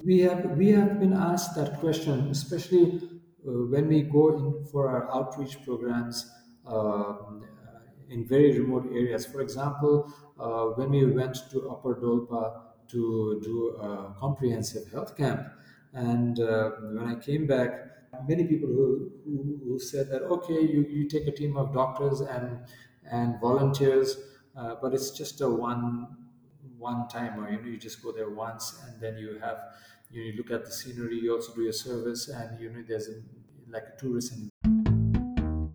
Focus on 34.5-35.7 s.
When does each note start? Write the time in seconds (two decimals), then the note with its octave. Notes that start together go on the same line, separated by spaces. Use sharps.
34.64 A3
34.86 A1
35.14 B3
35.37 D#2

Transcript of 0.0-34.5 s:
we have, we have been asked that question, especially uh, when we go in for our outreach programs. Uh, in very remote areas. For example, uh, when we went to Upper Dolpa to do a comprehensive health camp. And uh, when I came back, many people who, who, who, said that, okay, you, you take a team of doctors and, and volunteers, uh, but it's just a one one time or you know you just go there once and then you have you, look at the scenery you also do your service and you know there's a, like a tourist and